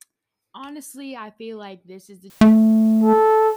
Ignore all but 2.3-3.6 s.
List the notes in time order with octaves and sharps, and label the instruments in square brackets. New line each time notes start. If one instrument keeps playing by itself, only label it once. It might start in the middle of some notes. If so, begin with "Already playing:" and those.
[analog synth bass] A3
[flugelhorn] A4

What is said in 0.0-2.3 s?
Honestly, I feel like this is the